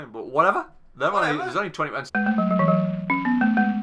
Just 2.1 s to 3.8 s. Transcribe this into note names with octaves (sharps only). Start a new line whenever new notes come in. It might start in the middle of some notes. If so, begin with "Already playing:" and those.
G#3
A3
F#3
F#3
E3
F#3
C#4
B3
A3
G#3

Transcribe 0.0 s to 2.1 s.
what I mean? But whatever. They're only, Whatever. there's only 20 pence